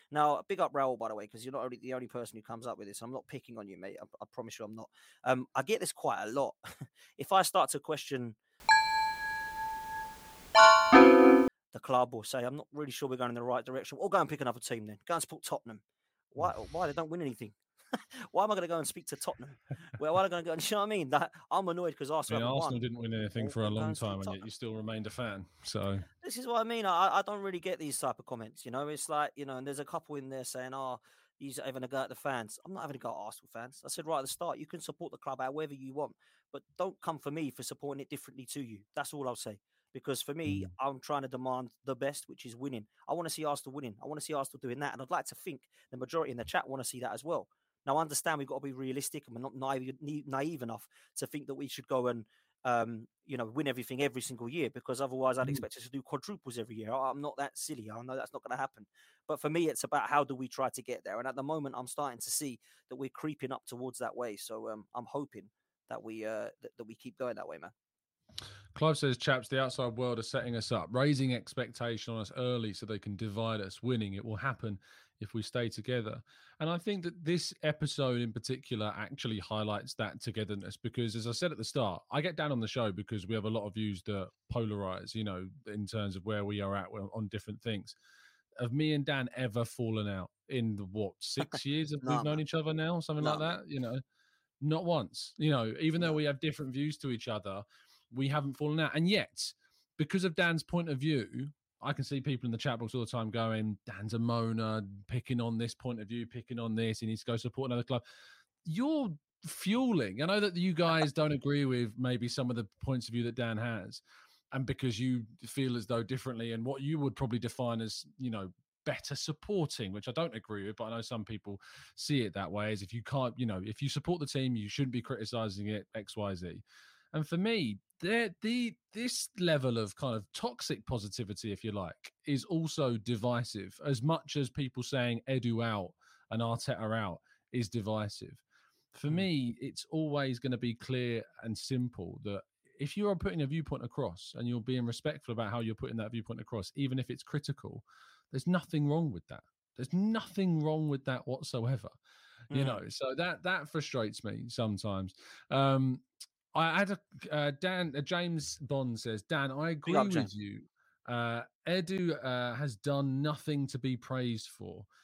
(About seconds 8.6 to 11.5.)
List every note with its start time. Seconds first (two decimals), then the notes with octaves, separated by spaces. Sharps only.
8.69 A5 G#6
10.55 E5 A5 C6 C#6 F6 F#6
10.93 C4 C#4 E4 F#4 B4 C5